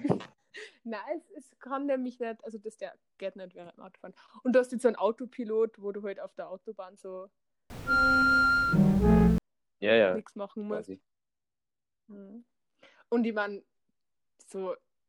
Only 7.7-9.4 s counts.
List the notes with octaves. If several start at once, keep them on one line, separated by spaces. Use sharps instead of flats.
C4 F6
D#3 F#3 G3
B1 F3 A3 G#4